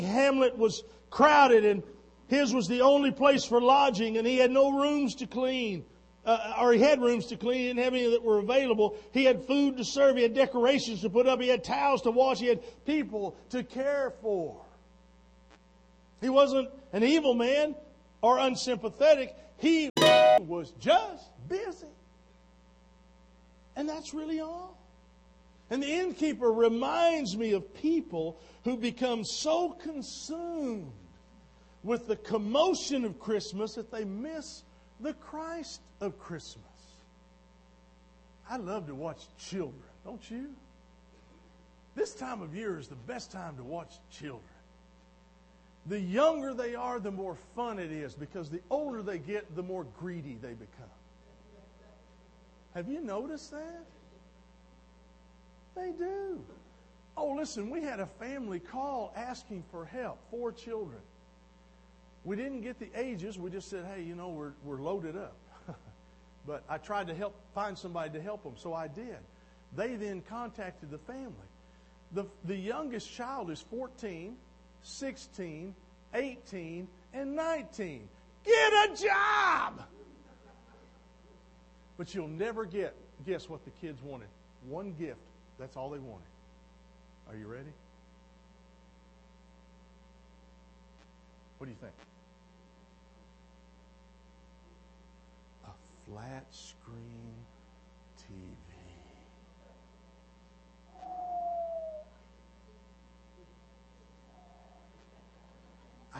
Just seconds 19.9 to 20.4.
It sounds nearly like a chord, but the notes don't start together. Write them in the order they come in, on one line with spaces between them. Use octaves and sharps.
B5 D#5 F#5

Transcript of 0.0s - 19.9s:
hamlet was crowded and his was the only place for lodging and he had no rooms to clean. Uh, or he had rooms to clean, he didn't have any that were available. He had food to serve, he had decorations to put up, he had towels to wash, he had people to care for. He wasn't an evil man or unsympathetic, he